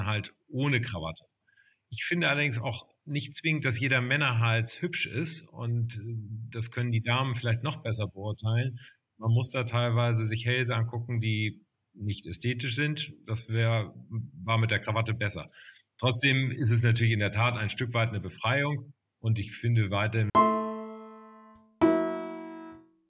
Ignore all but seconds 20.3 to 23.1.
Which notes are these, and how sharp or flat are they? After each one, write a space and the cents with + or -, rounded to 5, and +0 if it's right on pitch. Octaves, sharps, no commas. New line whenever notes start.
A3 +0 E5 -20 C6 +0
F#3 -10 A#3 +5 E4 -25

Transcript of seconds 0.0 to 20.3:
halt ohne Krawatte. Ich finde allerdings auch nicht zwingend, dass jeder Männerhals hübsch ist. Und äh, das können die Damen vielleicht noch besser beurteilen. Man muss da teilweise sich Hälse angucken, die nicht ästhetisch sind. Das wäre, war mit der Krawatte besser. Trotzdem ist es natürlich in der Tat ein Stück weit eine Befreiung. Und ich finde weiterhin,